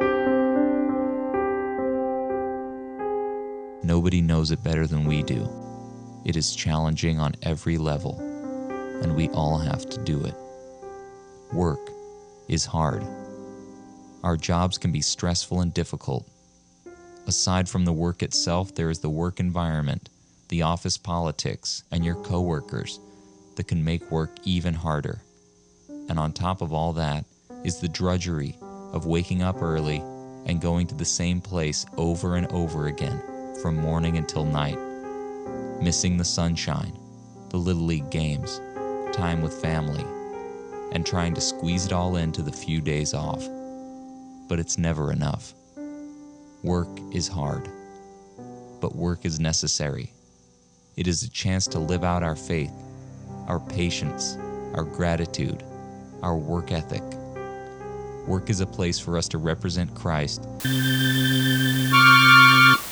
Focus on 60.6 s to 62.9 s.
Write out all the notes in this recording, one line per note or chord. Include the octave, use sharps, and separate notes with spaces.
C3 G6 A6
C#6 D6 F6